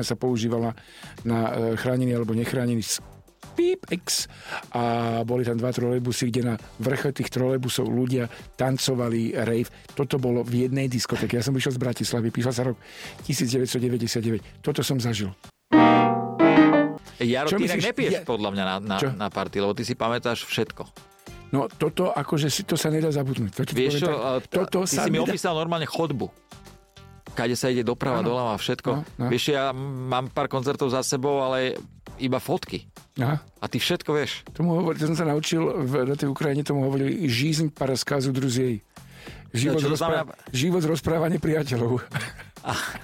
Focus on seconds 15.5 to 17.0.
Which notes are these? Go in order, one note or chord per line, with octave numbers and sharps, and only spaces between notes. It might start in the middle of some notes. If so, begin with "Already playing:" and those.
B2 G3 A#3 D#4
D#3 G#3 C#4 E4
D#4
D4